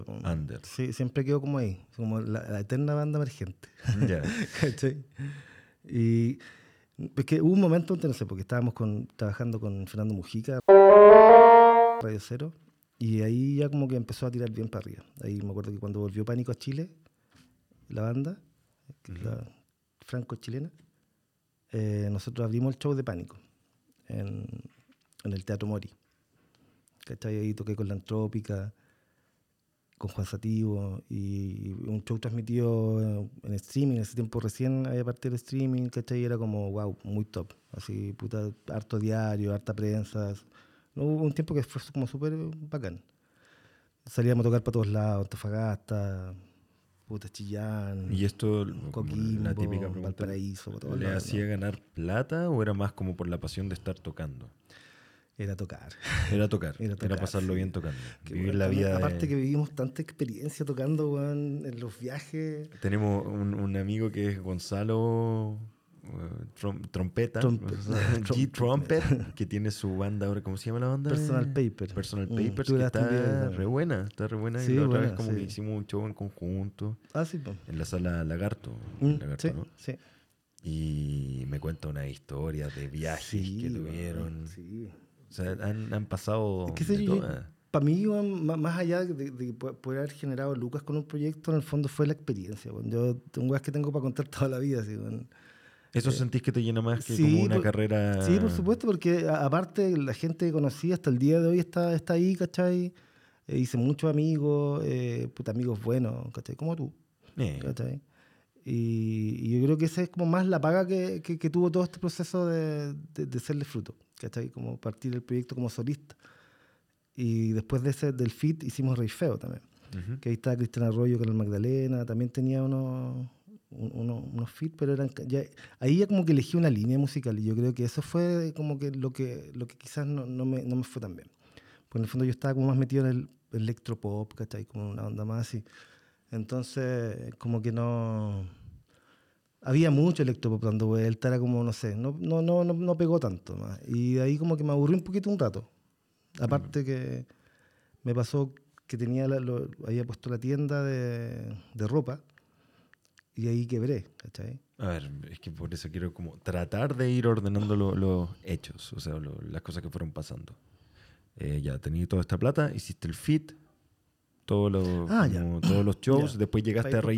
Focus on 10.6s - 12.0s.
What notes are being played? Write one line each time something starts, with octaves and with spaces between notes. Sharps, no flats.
G3
G#3
A3
A#3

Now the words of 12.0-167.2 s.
Radio Cero, y ahí ya como que empezó a tirar bien para arriba. Ahí me acuerdo que cuando volvió Pánico a Chile, la banda, la franco-chilena, eh, nosotros abrimos el show de Pánico en, en el Teatro Mori. ¿Cachai? Ahí toqué con la Antrópica, con Juan Sativo, y un show transmitido en streaming. En ese tiempo recién había partido el streaming, ¿cachai? Y era como, wow, muy top. Así, puta, harto diario, harta prensa. No, hubo un tiempo que fue como súper bacán. Salíamos a tocar para todos lados, Antofagasta, puta Chillán, Y esto, como Coquimbo, la típica pregunta, Valparaíso, todos ¿le lados, hacía ¿no? ganar plata o era más como por la pasión de estar tocando? Era tocar. Era tocar, Era pasarlo bien tocando. Que, Vivir bueno, la vida. de- Aparte que vivimos tanta experiencia tocando, weón, en los viajes. Tenemos un, un amigo que es Gonzalo eh, Trom- Trompeta, Trompe- G Trumpet, que tiene su banda ahora, ¿cómo se llama la banda? Personal Paper. Personal Mm, Papers, que también, está re buena, está re buena. Sí, y la otra buena, vez como sí. que hicimos un show en conjunto Ah, sí, pues. en la sala Lagarto. Mm, Lagarto, sí, ¿no? sí. Y me cuenta una historia de viajes que tuvieron. Sí. O sea, han, han pasado ¿Qué sé yo? Para mí, más allá de, de po- poder haber generado lucas con un proyecto, en el fondo fue la experiencia. weón. Yo tengo weas que tengo para contar toda la vida. Así, weón. ¿Eso sentís que te llena más que Sí, como una por- carrera? Sí, por supuesto, porque a- aparte la gente que conocí hasta el día de hoy está, está ahí, ¿cachai? Eh, hice muchos amigos, eh, puta, amigos buenos, ¿cachai? Como tú, Eh, ¿cachai? Y, y yo creo que esa es como más la paga que, que- que tuvo todo este proceso de, de, de serle fruto, ¿cachai? Como partir el proyecto como solista. Y después de ese, del fit hicimos Rey Feo también. ujú. Que ahí estaba Cristian Arroyo con el Magdalena, también tenía unos, un- unos, unos fit, pero eran ya, ahí ya como que elegí una línea musical y yo creo que eso fue como que lo que, lo que quizás no, no, me, no me fue tan bien. Porque en el fondo yo estaba como más metido en el electropop, ¿cachai? Como una onda más así. Entonces, como que no... Había mucho electropop dando vuelta, era como, no sé, no, no, no, no, no pegó tanto más. Y de ahí como que me aburrí un poquito un rato. Aparte que me pasó que tenía la- lo- había puesto la tienda de, de ropa y ahí quebré, ¿cachai? A ver, es que por eso quiero como tratar de ir ordenando lo- los hechos, o sea, lo- las cosas que fueron pasando. Eh, ya, tenías toda esta plata, hiciste el fit, todos los, Ah, como todos los shows, Ya. después llegaste a Rey.